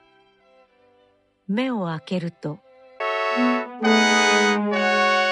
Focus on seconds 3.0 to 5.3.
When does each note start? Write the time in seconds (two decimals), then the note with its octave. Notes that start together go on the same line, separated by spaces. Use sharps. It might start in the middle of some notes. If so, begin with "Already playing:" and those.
Already playing: F#4 A4 C#5 E5
3.35 B3
3.81 A3 D#4 G#4 B4 F#5
4.27 G#3
4.72 F#4 C#5 F#5